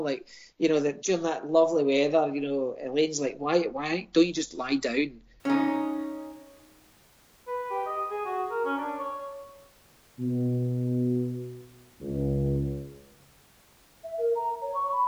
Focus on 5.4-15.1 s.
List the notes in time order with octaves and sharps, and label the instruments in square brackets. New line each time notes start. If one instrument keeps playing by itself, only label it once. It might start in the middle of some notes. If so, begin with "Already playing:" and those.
[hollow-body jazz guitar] C#4 D#4
[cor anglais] B4
G4
D#5
G#4
F#4
A#4
C#4
D4
C#5
[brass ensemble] B2
C#2
[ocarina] E5
A#4
A#5
C#5
C#6
B5